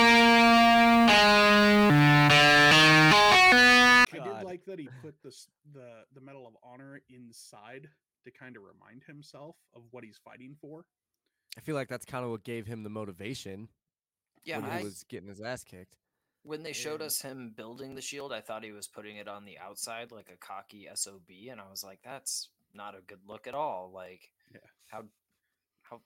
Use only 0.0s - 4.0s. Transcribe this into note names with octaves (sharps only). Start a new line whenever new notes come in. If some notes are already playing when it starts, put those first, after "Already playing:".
Already playing: A#3
G#3
D3
D3
D#3
G#3
F#4
B3